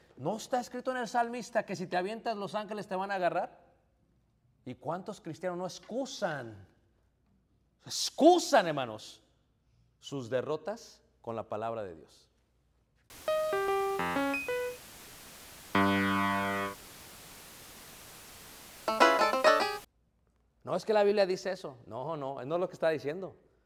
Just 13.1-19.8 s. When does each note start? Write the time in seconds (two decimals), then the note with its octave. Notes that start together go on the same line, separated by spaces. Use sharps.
13.28 D#5
13.53 G4
13.68 G4
13.99 F2
14.16 C#4
14.34 D#7
14.48 B4
15.75 G2
18.88 A3
19.00 C#4 E4 F4 G#4 B4
19.19 G#3 A4 D5
19.33 C4
19.44 D4 A4 C#5 D#5
19.60 G4 G#4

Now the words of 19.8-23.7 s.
No es que la Biblia dice eso. No, no, no es lo que está diciendo.